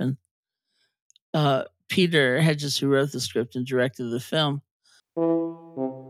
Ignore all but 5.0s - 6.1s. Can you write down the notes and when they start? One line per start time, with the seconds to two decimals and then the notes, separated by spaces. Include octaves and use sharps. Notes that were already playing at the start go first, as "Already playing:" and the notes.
5.17 E3
5.77 C3